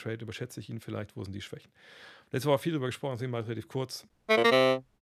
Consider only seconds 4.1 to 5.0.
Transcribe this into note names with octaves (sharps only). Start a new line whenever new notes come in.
A3
A#2
A#3
C3